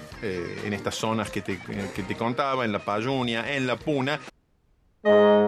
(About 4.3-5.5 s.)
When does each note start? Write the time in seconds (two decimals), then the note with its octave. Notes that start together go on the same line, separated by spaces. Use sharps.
5.06 G#2 G#3 D#5